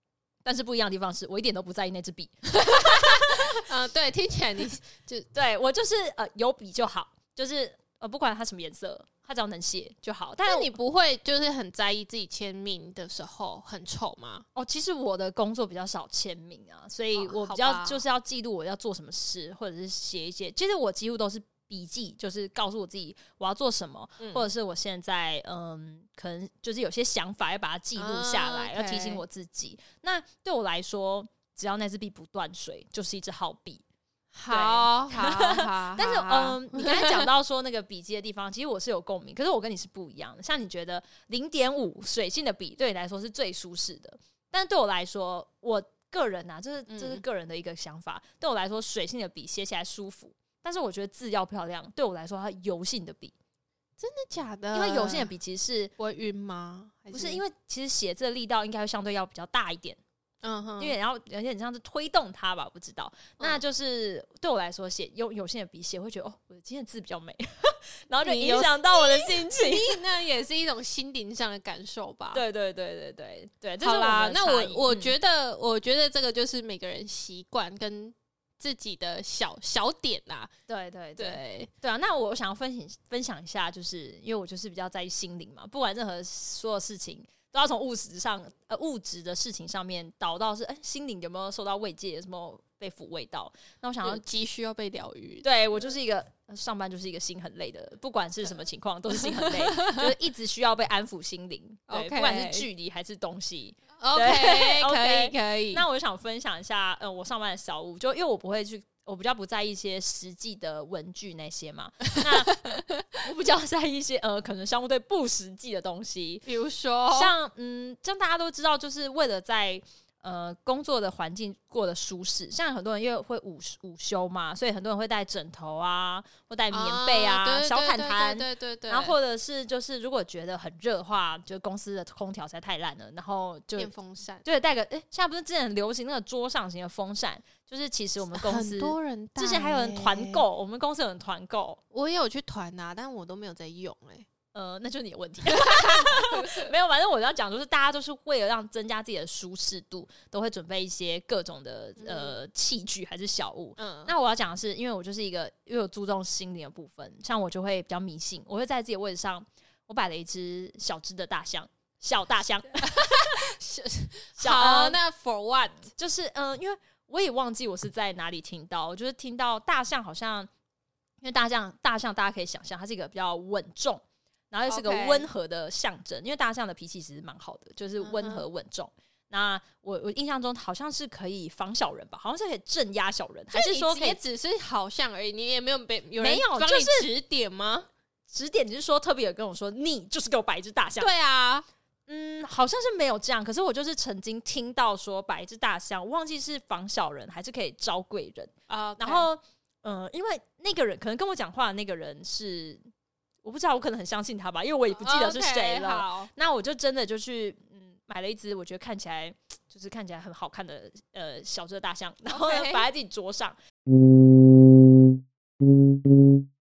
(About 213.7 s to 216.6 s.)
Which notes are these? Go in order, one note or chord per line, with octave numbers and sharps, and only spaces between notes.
C3
C#3
C#3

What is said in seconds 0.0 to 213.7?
但是不一样的地方是我一点都不在意那支笔。嗯、呃，对，听起来你就对我就是呃有笔就好，就是呃不管它什么颜色。它只要能写就好，但是你不会就是很在意自己签名的时候很丑吗？哦，其实我的工作比较少签名啊，所以我比较就是要记录我要做什么事，或者是写一些。其实我几乎都是笔记，就是告诉我自己我要做什么，嗯、或者是我现在嗯，可能就是有些想法要把它记录下来，啊 okay、要提醒我自己。那对我来说，只要那支笔不断水，就是一支好笔。好好好，但是嗯，你刚才讲到说那个笔记的地方，其实我是有共鸣，可是我跟你是不一样的。像你觉得零点五水性的笔对你来说是最舒适的，但对我来说，我个人呐、啊，这是这是个人的一个想法。嗯、对我来说，水性的笔写起来舒服，但是我觉得字要漂亮。对我来说，它油性的笔，真的假的？因为油性的笔其实是不会晕吗？不是，因为其实写字的力道应该会相对要比较大一点。嗯哼，因为然后有点像是推动它吧，不知道。嗯、那就是对我来说，写有有些人笔写会觉得哦，我的今天的字比较美，然后就影响到我的心情。那也是一种心灵上的感受吧。对对对对对对。好啦，那我我觉得，嗯、我觉得这个就是每个人习惯跟自己的小小点啦。对对对对，对啊。那我想要分享分享一下，就是因为我就是比较在意心灵嘛，不管任何所有事情。都要从物质上，呃，物质的事情上面导到是，哎、欸，心灵有没有受到慰藉，有什么被抚慰到？那我想要急需要被疗愈。对，我就是一个上班就是一个心很累的，不管是什么情况都是心很累，就是一直需要被安抚心灵。对，Okay. 不管是距离还是东西。OK，可以可以。那我想分享一下，呃，我上班的小物，就因为我不会去。我比较不在意一些实际的文具那些嘛，那我比较在意一些呃，可能相对不实际的东西，比如说像嗯，像大家都知道，就是为了在。呃，工作的环境过得舒适，像很多人因为会午午休嘛，所以很多人会带枕头啊，或带棉被啊，啊小毯毯，对对对，然后或者是就是如果觉得很热的话，就公司的空调实在太烂了，然后就电风扇，对，带个哎，现在不是之前很流行那个桌上型的风扇，就是其实我们公司很多人之前还有人团购，我们公司有人团购，我也有去团呐、啊，但我都没有在用哎、欸。呃，那就是你的问题。没有，反正我要讲，就是大家都是为了让增加自己的舒适度，都会准备一些各种的呃器具还是小物。嗯，那我要讲的是，因为我就是一个因为我注重心灵的部分，像我就会比较迷信，我会在自己的位置上，我摆了一只小只的大象，小大象。小好，那 for what？就是嗯、呃，因为我也忘记我是在哪里听到，我就是听到大象好像，因为大象大象大家可以想象，它是一个比较稳重。然后又是个温和的象征.因为大象的脾气其实蛮好的，就是温和稳重。Uh. 那我我印象中好像是可以防小人吧，好像是可以镇压小人，还是说也只是好像而已？你也没有被有人没有帮你指点吗？指点只是说特别有跟我说，你就是给我摆一只大象。对啊，嗯，好像是没有这样。可是我就是曾经听到说摆一只大象，我忘记是防小人还是可以招贵人啊。然后嗯、呃，因为那个人可能跟我讲话的那个人是。我不知道，我可能很相信他吧，因为我也不记得是谁了。Okay, 那我就真的就去嗯买了一只，我觉得看起来 就是看起来很好看的呃小只的大象，然后 摆在自己桌上。